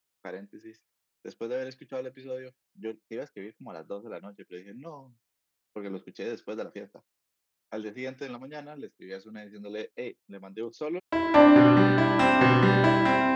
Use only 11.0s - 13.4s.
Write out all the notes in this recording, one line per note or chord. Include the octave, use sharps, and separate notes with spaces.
E4
C4 D4
B2
G3
E4
C4
B2
G3
E4
C4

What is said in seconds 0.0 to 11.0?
paréntesis, después de haber escuchado el episodio, yo iba a escribir como a las 2 de la noche, pero dije, no, porque lo escuché después de la fiesta. Al día siguiente en la mañana le escribí a Suna diciéndole, hey, le mandé solo